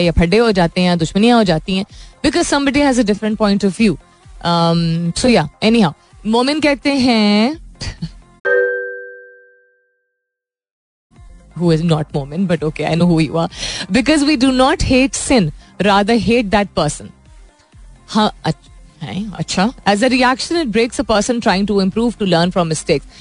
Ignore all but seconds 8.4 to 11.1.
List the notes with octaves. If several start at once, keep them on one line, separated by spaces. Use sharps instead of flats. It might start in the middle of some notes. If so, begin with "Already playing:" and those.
G4 B4 C#5 G6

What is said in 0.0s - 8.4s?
या फड्डे हो जाते हैं या दुश्मनियाँ हो जाती हैं because somebody has a different point of view so या एनी हाउ मोमिन कहते हैं